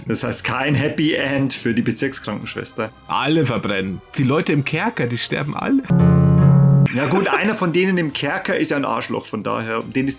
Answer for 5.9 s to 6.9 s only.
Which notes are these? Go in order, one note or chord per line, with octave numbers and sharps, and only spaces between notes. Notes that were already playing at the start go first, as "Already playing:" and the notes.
Already playing: C#3 F3 F#5
F2
C#3 F#3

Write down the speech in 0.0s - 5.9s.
Das heißt kein Happy End für die Bezirkskrankenschwester. Alle verbrennen. Die Leute im Kerker, die sterben alle.